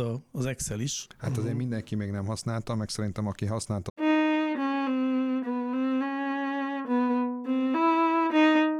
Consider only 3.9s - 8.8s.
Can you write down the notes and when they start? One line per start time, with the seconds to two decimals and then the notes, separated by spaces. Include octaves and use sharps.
4.00 D#4
4.58 C#4
4.87 C4
5.44 B3
5.73 C4
6.01 C#4
6.88 B3
7.46 C4
7.74 E4
8.32 D#4